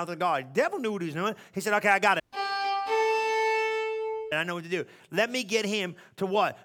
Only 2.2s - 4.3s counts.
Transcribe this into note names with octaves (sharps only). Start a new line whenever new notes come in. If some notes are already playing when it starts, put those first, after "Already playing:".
G4
A4